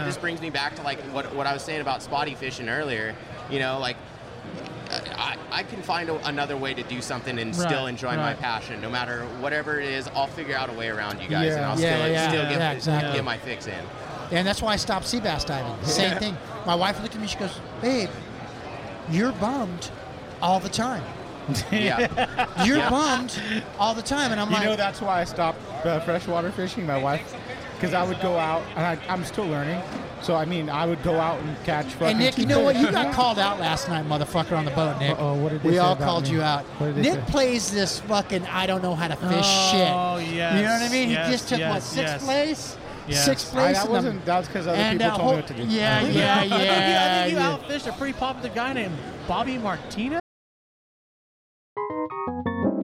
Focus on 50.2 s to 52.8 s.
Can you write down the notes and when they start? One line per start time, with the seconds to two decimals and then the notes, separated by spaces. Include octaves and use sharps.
51.77 G#4 B5 C6
51.90 D#4 B4 A#5 C6
52.10 G4 A#5 C#6 D#6
52.27 F2 B3 G#5
52.45 F#2 A#3 C4 A#5 C#6 A6
52.63 G3 A3 C4 C#4 D#4 E4